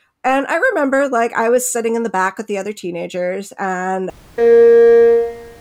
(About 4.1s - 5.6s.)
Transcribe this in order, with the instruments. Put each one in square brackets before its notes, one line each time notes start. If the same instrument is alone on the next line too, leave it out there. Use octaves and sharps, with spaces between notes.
[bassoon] A#3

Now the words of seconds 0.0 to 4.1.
And I remember, like, I was sitting in the back with the other teenagers, and